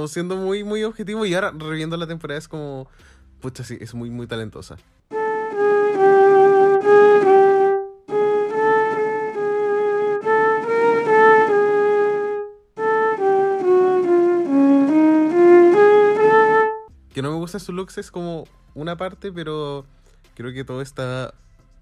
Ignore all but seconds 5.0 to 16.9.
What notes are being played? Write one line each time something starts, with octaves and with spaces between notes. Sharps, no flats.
A4
G#4
G4
G#4
G4
G#4
A4
A4
G#4
A4
A#4
A4
G#4
A4
G4
F#4
F4
C#4
D#4
F4
G#4
A4